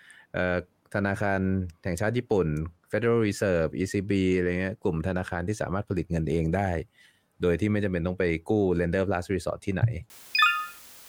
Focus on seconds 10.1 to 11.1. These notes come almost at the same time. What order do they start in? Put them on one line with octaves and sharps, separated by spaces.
D#7 A6 D#6 F6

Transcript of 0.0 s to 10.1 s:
เอ่อธนาคารแห่งชาติญี่ปุ่น Federal Reserve ECB อะไรเงี้ยกลุ่มธนาคารที่สามารถผลิตเงินเองได้ โดยที่ไม่จำเป็นต้องไปกู้ lender last resort ที่ไหน